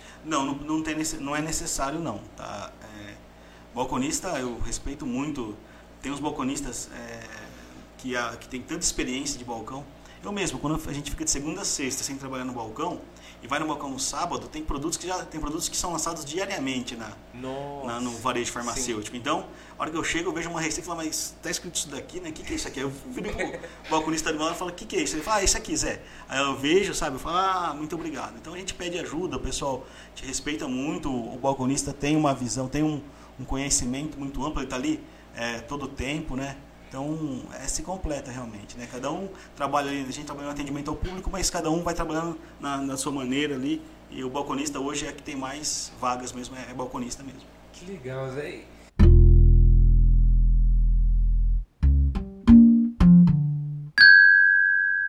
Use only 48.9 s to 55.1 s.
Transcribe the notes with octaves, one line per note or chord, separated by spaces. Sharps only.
E1 F4
C#2
G3
A#3 D4
F3 C4
D3
G6 G#6